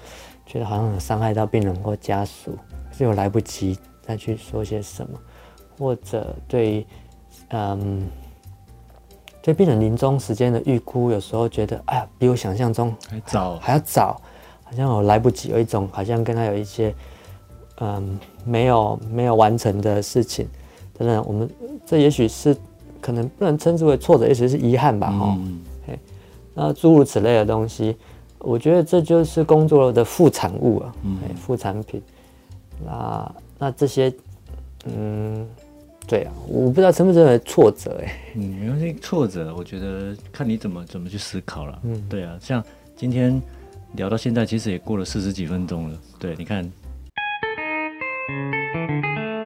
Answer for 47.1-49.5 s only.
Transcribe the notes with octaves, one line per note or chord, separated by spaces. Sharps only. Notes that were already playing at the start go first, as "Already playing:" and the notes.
G#5
A4
D#4
C5
C#3
A4
E3
D3
G#4
A3